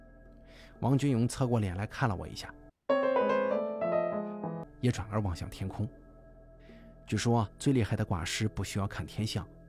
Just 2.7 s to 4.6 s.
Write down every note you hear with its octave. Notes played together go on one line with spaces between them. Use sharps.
C4 C#5
C5
G#3 B4
C5
A3 D5
F3 E5
D#5
G#3
E3